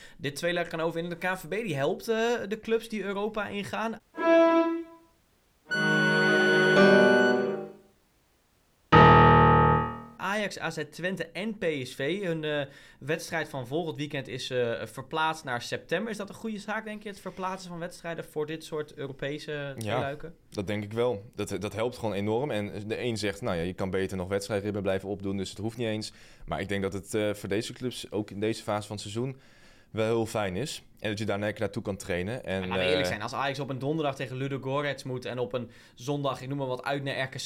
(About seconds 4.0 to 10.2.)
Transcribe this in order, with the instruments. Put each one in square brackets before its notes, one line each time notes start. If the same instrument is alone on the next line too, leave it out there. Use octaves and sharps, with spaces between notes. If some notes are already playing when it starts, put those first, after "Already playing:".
[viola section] E4
[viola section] D#3 F#3 G#3 [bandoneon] F#6
[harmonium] B2 [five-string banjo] G3
[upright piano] D#1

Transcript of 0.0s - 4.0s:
dit tweeluik kan over in de KVB. Die helpt de clubs die Europa ingaan.